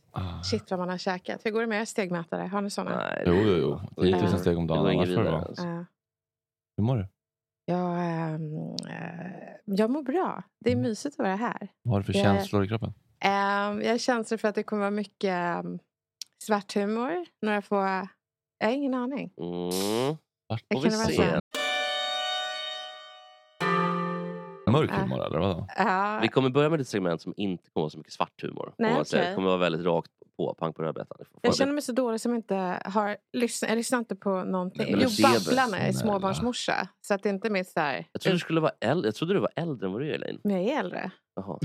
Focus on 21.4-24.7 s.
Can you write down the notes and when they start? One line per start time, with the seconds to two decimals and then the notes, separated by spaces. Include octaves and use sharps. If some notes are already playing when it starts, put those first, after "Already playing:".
21.54 D5 D#5 F#5
23.60 F3 G4 A4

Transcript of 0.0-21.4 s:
Ah. Shit vad man har käkat. Hur går det med er stegmätare? Har ni sådana? Nej, jo, jo, jo. 10 000 steg om Det dagen. alltså. Hur mår du? Jag, ehm, eh, jag mår bra. Det är mysigt att vara här. Vad har du för Jag- känslor i kroppen? Ehm, jag har känslor för att det kommer vara mycket um, svarthumor. Några få... Jag har ingen aning. Mm. Det Får vi se.